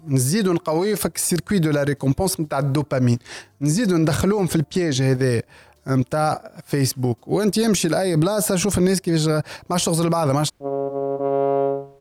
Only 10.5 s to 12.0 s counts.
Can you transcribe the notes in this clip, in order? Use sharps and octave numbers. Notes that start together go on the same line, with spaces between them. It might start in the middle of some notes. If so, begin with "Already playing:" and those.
C#3
C#3
C#3